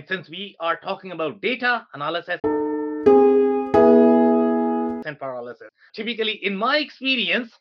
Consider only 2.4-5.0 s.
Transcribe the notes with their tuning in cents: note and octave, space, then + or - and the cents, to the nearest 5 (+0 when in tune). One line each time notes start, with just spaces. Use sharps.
D#4 -40 A4 +20
C4 +0 G#4 -25
B3 -30 E4 +0 G#4 +0